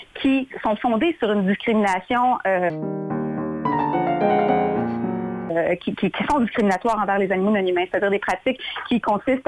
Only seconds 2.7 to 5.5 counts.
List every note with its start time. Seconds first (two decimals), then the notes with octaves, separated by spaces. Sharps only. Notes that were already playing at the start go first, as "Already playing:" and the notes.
Already playing: D#3
2.82 G3
3.10 D#2
3.38 D#2
3.65 D3 B5
3.72 A#5
3.79 A5
3.93 F3 F#5
4.07 F5
4.21 G#3 G5
4.30 F#5
4.39 F5
4.48 F2 F#5
4.76 A#2
5.04 F#3